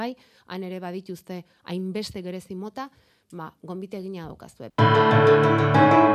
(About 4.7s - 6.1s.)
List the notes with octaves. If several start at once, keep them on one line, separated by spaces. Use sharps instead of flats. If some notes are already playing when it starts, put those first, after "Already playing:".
A2 D3
A3
A2 D3
D3
E4
D3
G#2 C#4
E4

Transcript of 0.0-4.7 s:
bai, han ere badituzte hainbeste gerezi mota, ba, gonbite egina daukazue.